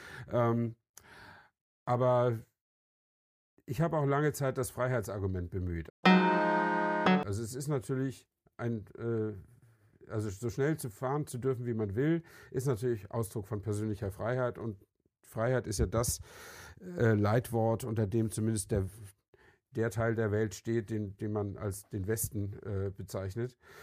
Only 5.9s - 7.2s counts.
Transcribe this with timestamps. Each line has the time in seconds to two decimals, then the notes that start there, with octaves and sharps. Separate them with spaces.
6.05 F3 F#3 G#3 D#4
7.06 D3 F#3